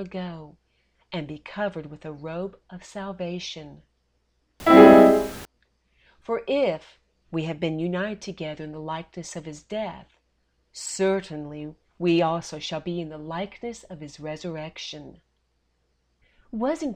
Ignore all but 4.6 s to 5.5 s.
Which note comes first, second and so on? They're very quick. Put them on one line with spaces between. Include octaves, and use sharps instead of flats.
E4 C4 G3 G#4 G#3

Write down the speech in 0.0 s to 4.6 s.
ago, and be covered with a robe of salvation.